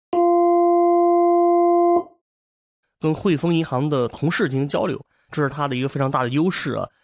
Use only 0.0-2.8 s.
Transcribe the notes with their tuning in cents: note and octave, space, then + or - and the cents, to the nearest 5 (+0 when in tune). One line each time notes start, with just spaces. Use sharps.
F4 -15